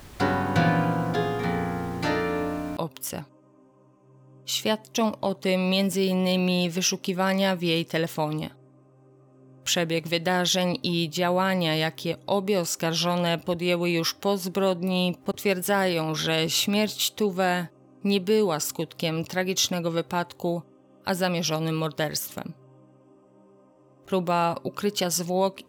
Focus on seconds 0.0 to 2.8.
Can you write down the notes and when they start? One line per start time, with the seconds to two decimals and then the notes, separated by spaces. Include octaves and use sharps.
0.20 G2 C#3 F#3 B3 C#4
0.56 A#2 E3 F3 B3 F4
1.14 F4 G#4
1.39 F2 A#3
2.03 D4 D#4 F4 A4 D5 D#5